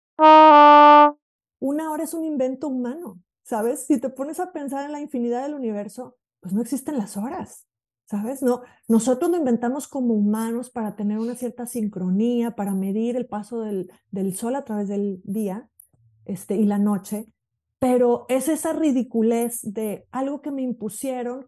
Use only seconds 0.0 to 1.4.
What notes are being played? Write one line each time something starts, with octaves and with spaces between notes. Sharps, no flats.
D#4
D4